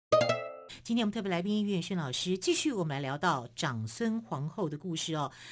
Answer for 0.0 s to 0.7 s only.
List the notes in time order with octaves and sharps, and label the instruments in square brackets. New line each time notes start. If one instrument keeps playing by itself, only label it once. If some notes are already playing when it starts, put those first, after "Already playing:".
[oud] D#5
F5
E5